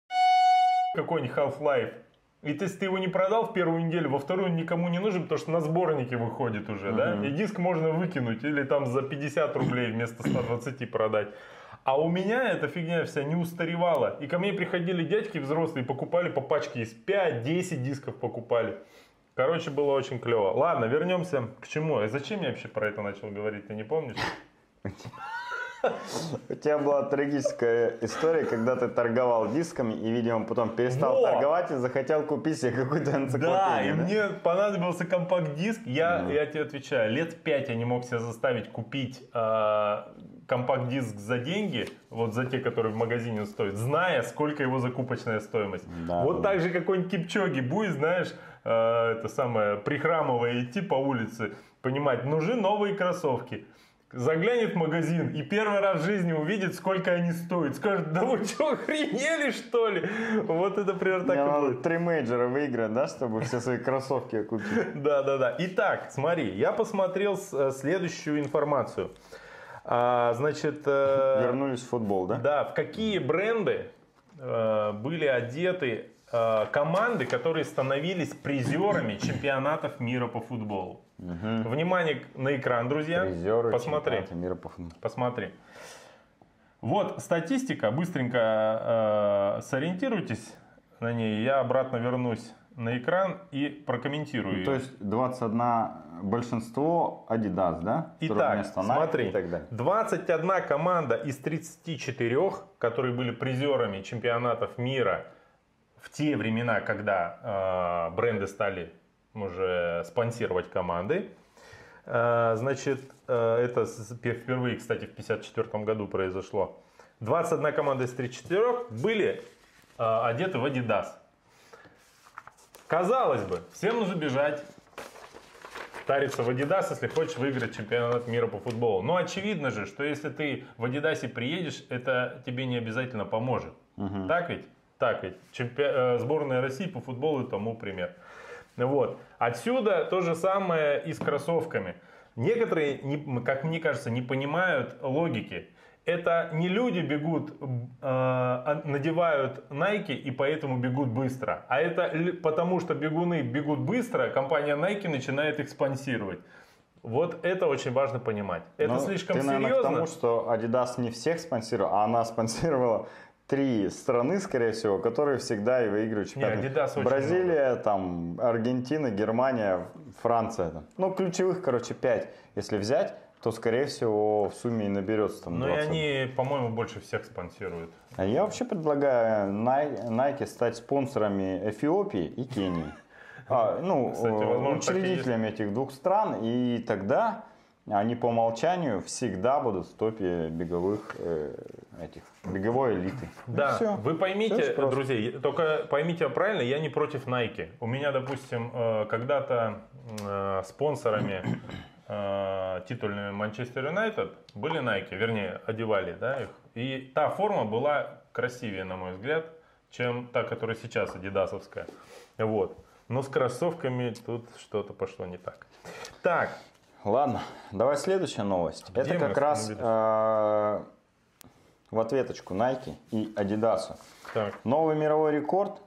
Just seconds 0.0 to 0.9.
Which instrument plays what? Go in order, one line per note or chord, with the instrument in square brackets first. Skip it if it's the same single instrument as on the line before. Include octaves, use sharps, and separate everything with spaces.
[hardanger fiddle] F#5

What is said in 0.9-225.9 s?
какой-нибудь Half-Life, и если ты его не продал в первую неделю, во вторую он никому не нужен, потому что на сборнике выходит уже, uh-huh. да? И диск можно выкинуть или там за 50 рублей вместо 120 продать. А у меня эта фигня вся не устаревала. И ко мне приходили дядьки взрослые, покупали по пачке из 5-10 дисков покупали. Короче, было очень клево. Ладно, вернемся к чему. А зачем я вообще про это начал говорить, ты не помнишь? У тебя была трагическая история, когда ты торговал дисками и, видимо, потом перестал Во! торговать и захотел купить себе какую-то энциклопедию. Да, и мне понадобился компакт-диск. Я, mm. я тебе отвечаю, лет пять я не мог себя заставить купить э, компакт-диск за деньги, вот за те, которые в магазине стоят, зная, сколько его закупочная стоимость. Да, вот да. так же какой-нибудь Кипчоги будет, знаешь, э, это самое, прихрамывая идти по улице, понимать, нужны новые кроссовки заглянет в магазин и первый раз в жизни увидит, сколько они стоят. Скажет, да вы что, охренели что ли? Вот это примерно так и будет. Три мейджора выиграть, да, чтобы все свои кроссовки купить? Да, да, да. Итак, смотри, я посмотрел э, следующую информацию. А, значит... Э, Вернулись в футбол, да? Да, в какие бренды э, были одеты команды, которые становились призерами чемпионатов мира по футболу. Угу. Внимание на экран, друзья. Призеры Посмотри. Мира по футболу. Посмотри. Вот статистика, быстренько э, сориентируйтесь на ней. Я обратно вернусь на экран и прокомментирую. Ну, то есть 21 большинство Adidas, да? Итак, смотри, и так далее. 21 команда из 34, которые были призерами чемпионатов мира в те времена, когда э, бренды стали уже спонсировать команды. Э, значит, э, это впервые, кстати, в 1954 году произошло. 21 команда из 34 были э, одеты в Adidas. Казалось бы, всем нужно бежать, тариться в Adidas, если хочешь выиграть чемпионат мира по футболу. Но очевидно же, что если ты в Adidas приедешь, это тебе не обязательно поможет. Угу. Так ведь? Так ведь. Чемпи... Сборная России по футболу тому пример. Вот. Отсюда то же самое и с кроссовками. Некоторые, как мне кажется, не понимают логики. Это не люди бегут, э, надевают Nike и поэтому бегут быстро. А это потому, что бегуны бегут быстро, компания Nike начинает их спонсировать. Вот это очень важно понимать. Это Но слишком ты, серьезно. Наверное, потому что Adidas не всех спонсировала, а она спонсировала три страны, скорее всего, которые всегда и выигрывают чемпионат. Не, Бразилия, там, Аргентина, Германия, Франция. Там. Ну, ключевых, короче, пять. Если взять, то, скорее всего, в сумме и наберется там Ну и они, по-моему, больше всех спонсируют. А я вообще предлагаю Nike стать спонсорами Эфиопии и Кении. А, ну, Кстати, возможно, учредителями этих двух стран, и тогда они по умолчанию всегда будут в топе беговых э, этих беговой элиты. Да, всё. вы поймите, просто. друзья, только поймите правильно, я не против Nike. У меня, допустим, э, когда-то э, спонсорами э, титульными Манчестер Юнайтед были Nike, вернее, одевали да, их. И та форма была красивее, на мой взгляд, чем та, которая сейчас адидасовская. Вот. Но с кроссовками тут что-то пошло не так. Так, Ладно, давай следующая новость. Где Это как раз э, в ответочку Nike и Adidas. так. Новый мировой рекорд